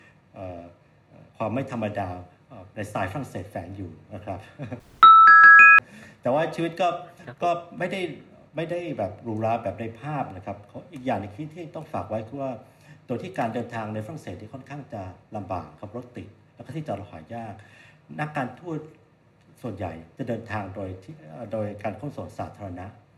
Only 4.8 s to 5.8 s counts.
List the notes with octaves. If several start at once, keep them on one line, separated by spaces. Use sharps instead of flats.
E6
G#6
G#6
D#7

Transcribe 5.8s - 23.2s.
แต่ว่าชีวิตก็ครับก็ไม่ได้ไม่ได้แบบหรูหราแบบในภาพนะครับเขาอีกอย่างหนึงที่ที่ต้องฝากไว้คือว่าตัวที่การเดินทางในฝรั่งเศสที่ค่อนข้างจะลำบากขับรถติด แล้วก็ที่จอดรถหายากนักการทูตส่วนใหญ่จะเดินทางโดยที่เอ่อโดยการขนส่งสาธารณะ